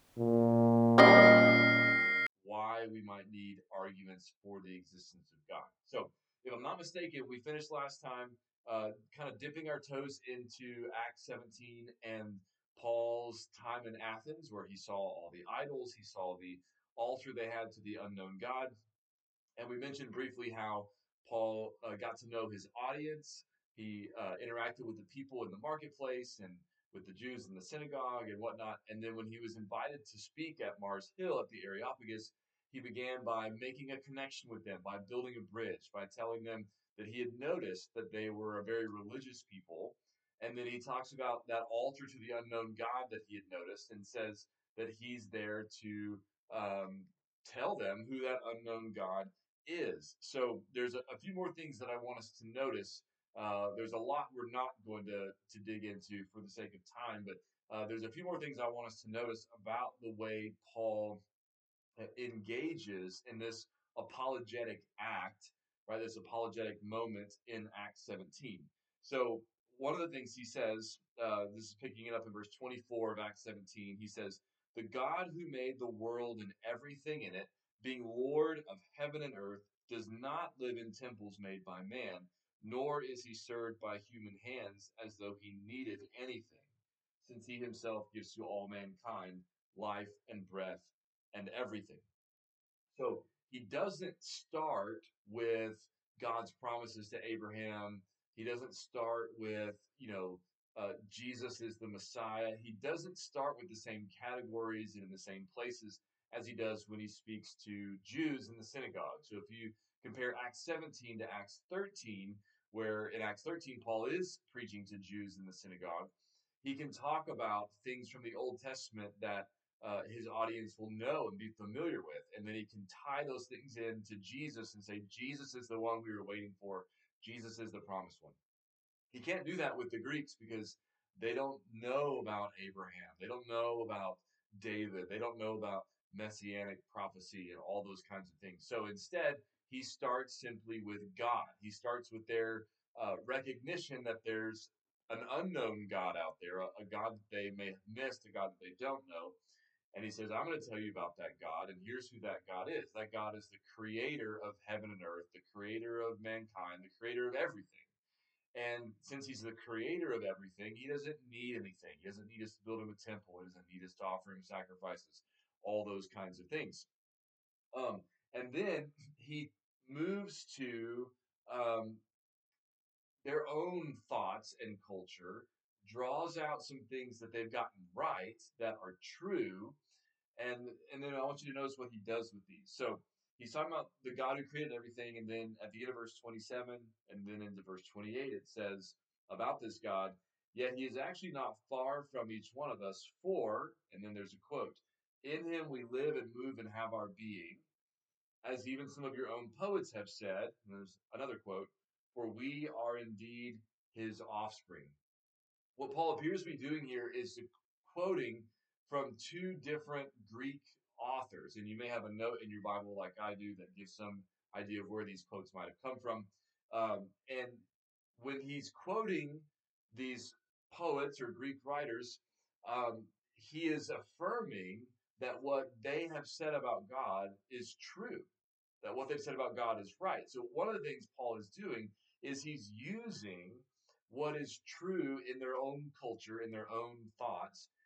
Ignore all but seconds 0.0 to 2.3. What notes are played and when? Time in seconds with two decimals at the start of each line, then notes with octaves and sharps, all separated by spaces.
0.18 A#2
0.98 G3 C#4 D#5 F6 A#6 C7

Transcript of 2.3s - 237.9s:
why we might need arguments for the existence of God. So, if I'm not mistaken, we finished last time uh, kind of dipping our toes into Acts 17 and Paul's time in Athens, where he saw all the idols, he saw the altar they had to the unknown God. And we mentioned briefly how Paul uh, got to know his audience. He uh, interacted with the people in the marketplace and with the Jews in the synagogue and whatnot. And then when he was invited to speak at Mars Hill at the Areopagus, he began by making a connection with them, by building a bridge, by telling them that he had noticed that they were a very religious people. And then he talks about that altar to the unknown God that he had noticed and says that he's there to um, tell them who that unknown God is. So there's a, a few more things that I want us to notice uh, there's a lot we're not going to, to dig into for the sake of time, but uh, there's a few more things I want us to notice about the way Paul uh, engages in this apologetic act, right? This apologetic moment in Acts 17. So, one of the things he says, uh, this is picking it up in verse 24 of Acts 17, he says, The God who made the world and everything in it, being Lord of heaven and earth, does not live in temples made by man nor is he served by human hands as though he needed anything, since he himself gives to all mankind life and breath and everything. So he doesn't start with God's promises to Abraham. He doesn't start with, you know, uh, Jesus is the Messiah. He doesn't start with the same categories and in the same places as he does when he speaks to Jews in the synagogue. So if you compare Acts 17 to Acts 13, where in Acts 13, Paul is preaching to Jews in the synagogue, he can talk about things from the Old Testament that uh, his audience will know and be familiar with. And then he can tie those things in to Jesus and say, Jesus is the one we were waiting for. Jesus is the promised one. He can't do that with the Greeks because they don't know about Abraham. They don't know about David. They don't know about messianic prophecy and all those kinds of things. So instead, he starts simply with God. He starts with their uh, recognition that there's an unknown God out there, a, a God that they may have missed, a God that they don't know. And he says, I'm going to tell you about that God, and here's who that God is. That God is the creator of heaven and earth, the creator of mankind, the creator of everything. And since he's the creator of everything, he doesn't need anything. He doesn't need us to build him a temple. He doesn't need us to offer him sacrifices, all those kinds of things. Um, and then he moves to um, their own thoughts and culture, draws out some things that they've gotten right that are true, and and then I want you to notice what he does with these. So he's talking about the God who created everything, and then at the end of verse 27, and then into verse 28, it says about this God, yet he is actually not far from each one of us, for, and then there's a quote, in him we live and move and have our being as even some of your own poets have said, there's another quote, for we are indeed his offspring. What Paul appears to be doing here is quoting from two different Greek authors. And you may have a note in your Bible, like I do, that gives some idea of where these quotes might have come from. Um, and when he's quoting these poets or Greek writers, um, he is affirming that what they have said about God is true, that what they've said about God is right. So, one of the things Paul is doing is he's using what is true in their own culture, in their own thoughts,